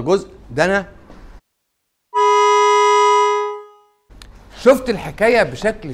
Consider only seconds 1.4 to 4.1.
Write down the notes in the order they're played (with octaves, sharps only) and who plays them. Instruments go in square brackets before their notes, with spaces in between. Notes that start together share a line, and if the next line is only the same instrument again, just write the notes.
[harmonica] G#4 B5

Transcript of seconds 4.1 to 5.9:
شفت الحكاية بشكل